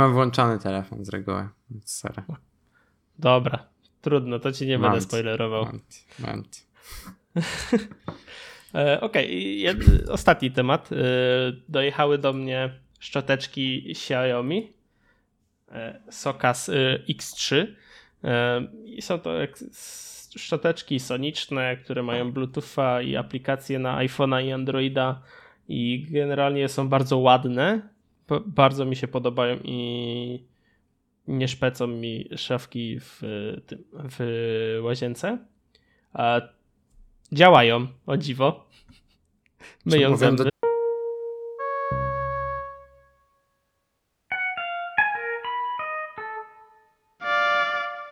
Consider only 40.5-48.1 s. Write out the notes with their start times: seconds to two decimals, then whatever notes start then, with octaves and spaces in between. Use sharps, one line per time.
40.63 A#4
41.60 C#5
41.91 C2
44.32 F#5
44.57 F5
44.98 G#5
45.15 A#4
45.45 B5
45.79 D#5
46.18 A4
47.24 D5 F5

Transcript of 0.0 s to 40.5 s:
mam włączony telefon z reguły, sorry. Dobra, trudno, to ci nie będę spoilerował. Mant, e, Okej, okay. ostatni temat. E, dojechały do mnie szczoteczki Xiaomi e, Sokas X3. I są to szczoteczki soniczne, które mają Bluetootha i aplikacje na iPhone'a i Androida i generalnie są bardzo ładne bardzo mi się podobają i nie szpecą mi szafki w, tym, w łazience. A działają, o dziwo. Myją mówią zęby. do